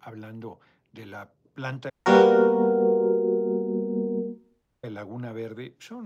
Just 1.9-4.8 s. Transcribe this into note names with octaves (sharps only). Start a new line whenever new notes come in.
G3 A#3 B3 F#4 A#4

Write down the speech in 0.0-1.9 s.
hablando de la planta